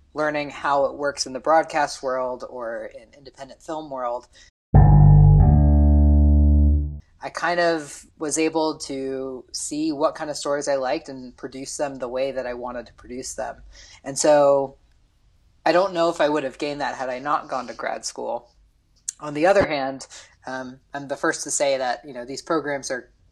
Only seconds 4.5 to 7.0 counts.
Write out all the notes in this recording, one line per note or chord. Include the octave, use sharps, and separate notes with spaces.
G1 G#2
D2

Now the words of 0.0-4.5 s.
learning how it works in the broadcast world or in independent film world,